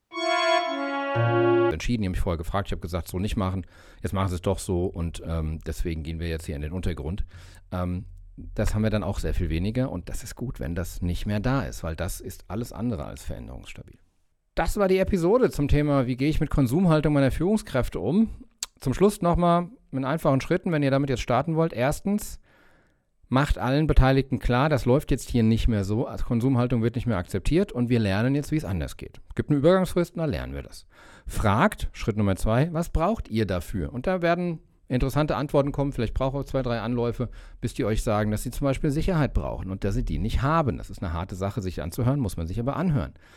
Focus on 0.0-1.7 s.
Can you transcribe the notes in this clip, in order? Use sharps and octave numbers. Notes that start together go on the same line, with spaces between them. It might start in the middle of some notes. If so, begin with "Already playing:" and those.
E4 F4 C#6
C#4
A#2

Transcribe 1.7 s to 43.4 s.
entschieden, die haben mich vorher gefragt, ich habe gesagt, so nicht machen, jetzt machen sie es doch so und ähm, deswegen gehen wir jetzt hier in den Untergrund. Ähm, das haben wir dann auch sehr viel weniger und das ist gut, wenn das nicht mehr da ist, weil das ist alles andere als veränderungsstabil. Das war die Episode zum Thema, wie gehe ich mit Konsumhaltung meiner Führungskräfte um. Zum Schluss nochmal mit einfachen Schritten, wenn ihr damit jetzt starten wollt. Erstens, macht allen Beteiligten klar, das läuft jetzt hier nicht mehr so, also Konsumhaltung wird nicht mehr akzeptiert und wir lernen jetzt, wie es anders geht. Es gibt eine Übergangsfrist, da lernen wir das. Fragt, Schritt Nummer zwei, was braucht ihr dafür? Und da werden interessante Antworten kommen. Vielleicht braucht ihr zwei, drei Anläufe, bis die euch sagen, dass sie zum Beispiel Sicherheit brauchen und dass sie die nicht haben. Das ist eine harte Sache, sich anzuhören, muss man sich aber anhören.